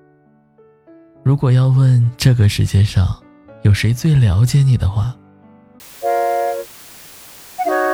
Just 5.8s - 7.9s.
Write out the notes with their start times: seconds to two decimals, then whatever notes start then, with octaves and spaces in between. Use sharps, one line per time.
6.02 F4 A#4 C#5 F5
7.59 F#5
7.65 D#4 F#4 C#5 F5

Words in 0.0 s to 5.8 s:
如果要问这个世界上有谁最了解你的话，